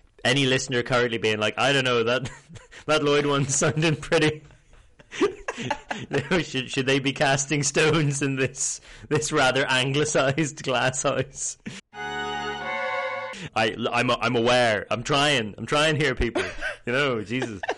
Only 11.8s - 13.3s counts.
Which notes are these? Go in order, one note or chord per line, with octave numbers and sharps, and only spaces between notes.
D2 G#4 F#5 A#5 F#6
C5 C#5 F#5 A5 B5